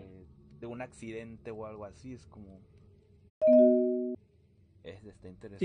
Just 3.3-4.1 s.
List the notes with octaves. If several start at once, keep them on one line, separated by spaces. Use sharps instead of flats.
D#5
B3
D#5
F#4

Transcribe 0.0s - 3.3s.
de, un accidente o algo así, es como...